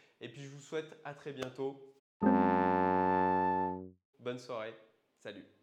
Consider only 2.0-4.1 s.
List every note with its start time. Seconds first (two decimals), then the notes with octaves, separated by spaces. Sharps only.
2.23 F#2 G#3 C4 A5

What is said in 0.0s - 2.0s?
Et puis je vous souhaite à très bientôt.